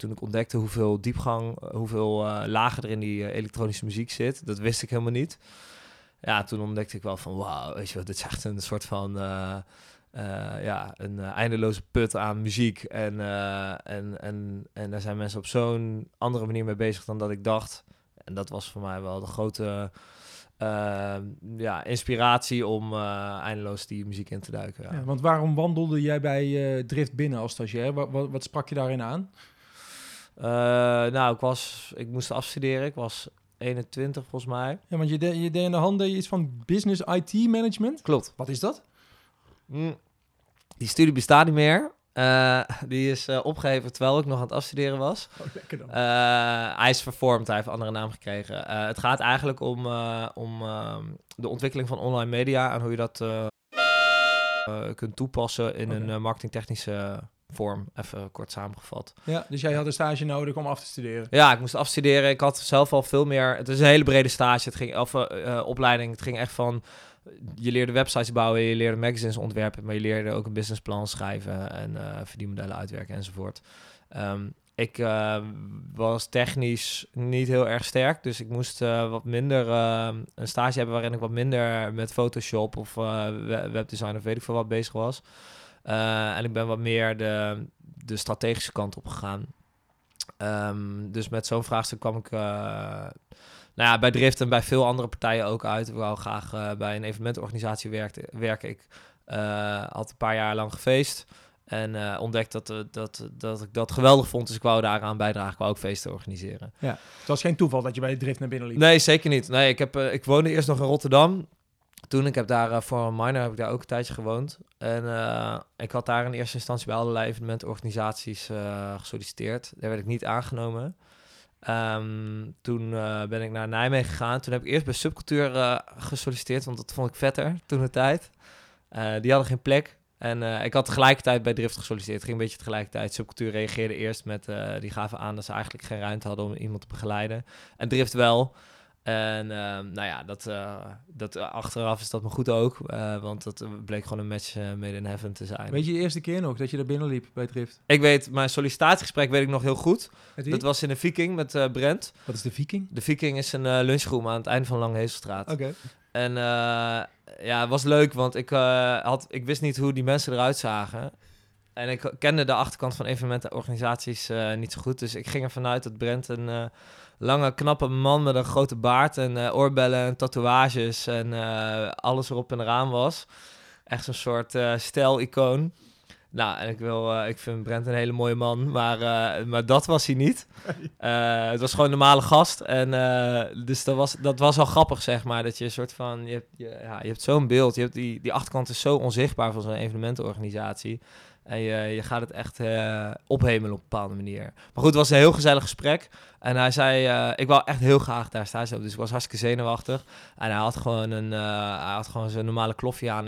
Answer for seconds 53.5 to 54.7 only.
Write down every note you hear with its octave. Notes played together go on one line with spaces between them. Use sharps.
D#5 F5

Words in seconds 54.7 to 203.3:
kunt toepassen in okay. een marketingtechnische vorm, even kort samengevat. Ja, dus jij had een stage nodig om af te studeren? Ja, ik moest afstuderen. Ik had zelf al veel meer... Het is een hele brede stage. Het ging, of uh, opleiding. Het ging echt van... Je leerde websites bouwen, je leerde magazines ontwerpen, maar je leerde ook een businessplan schrijven en uh, verdienmodellen uitwerken enzovoort. Um, ik uh, was technisch niet heel erg sterk, dus ik moest uh, wat minder een stage hebben waarin ik wat minder met Photoshop of webdesign of weet ik veel wat bezig was. Uh, en ik ben wat meer de, de strategische kant op gegaan. Um, dus met zo'n vraagstuk kwam ik uh, nou ja, bij Drift en bij veel andere partijen ook uit. Ik wou graag uh, bij een evenementorganisatie werken. werken. Ik had een paar jaar lang gefeest. En ontdekt dat, dat, dat ik dat geweldig vond. Dus ik wou daaraan bijdragen. Ik wou ook feesten organiseren. Ja, het was geen toeval dat je bij Drift naar binnen liep. Nee, zeker niet. Nee, ik, heb, ik woonde eerst nog in Rotterdam toen, ik heb daar uh, voor een minor heb ik daar ook een tijdje gewoond. En uh, ik had daar in eerste instantie bij allerlei evenementorganisaties uh, gesolliciteerd. Daar werd ik niet aangenomen. Um, toen ben ik naar Nijmegen gegaan. Toen heb ik eerst bij Subcultuur gesolliciteerd, want dat vond ik vetter toen de tijd. die hadden geen plek. En ik had tegelijkertijd bij Drift gesolliciteerd. Het ging een beetje tegelijkertijd. Subcultuur reageerde eerst met... die gaven aan dat ze eigenlijk geen ruimte hadden om iemand te begeleiden. En Drift wel. En uh, nou ja, dat, uh, dat, uh, achteraf is dat me goed ook. Uh, want dat bleek gewoon een match made in heaven te zijn. Weet je de eerste keer nog dat je daar binnenliep bij Drift? Ik weet, mijn sollicitatiegesprek weet ik nog heel goed. Dat was in de Viking met Brent. Wat is de Viking? De Viking is een lunchroom aan het einde van Lange Hezelstraat. Oké. En ja, het was leuk, want ik, had, ik wist niet hoe die mensen eruit zagen. En ik kende de achterkant van evenementenorganisaties niet zo goed. Dus ik ging ervan uit dat Brent een lange, knappe man met een grote baard en uh, oorbellen en tatoeages en uh, alles erop en eraan was. Echt zo'n soort uh, stijl-icoon. Nou, en ik, wil, ik vind Brent een hele mooie man, maar, maar dat was hij niet. het was gewoon een normale gast. En dus dat was, dat was al grappig, zeg maar. Dat je een soort van, je hebt, je, ja, je hebt zo'n beeld. Je hebt die, die achterkant is zo onzichtbaar van zo'n evenementenorganisatie. En je, je gaat het echt ophemelen op een bepaalde manier. Maar goed, het was een heel gezellig gesprek. En hij zei, eh, ik wou echt heel graag daar op. Dus ik was hartstikke zenuwachtig. En hij had gewoon, een, eh, hij had gewoon zijn normale kloffie aan.